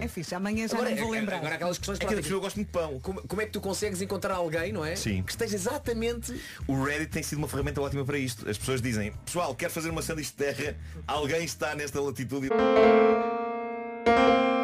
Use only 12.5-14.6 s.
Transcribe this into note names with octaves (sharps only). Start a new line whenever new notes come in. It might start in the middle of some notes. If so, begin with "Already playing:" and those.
Already playing: A3 A#3
C4
A3
A#3
A#3
C4
A#3